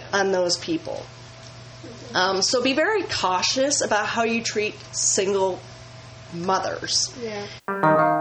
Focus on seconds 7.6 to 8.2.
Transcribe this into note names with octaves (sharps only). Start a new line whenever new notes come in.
G3
D#3 D#5
D#3 F5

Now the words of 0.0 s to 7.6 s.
on those people. Um, so be very cautious about how you treat single mothers Yeah.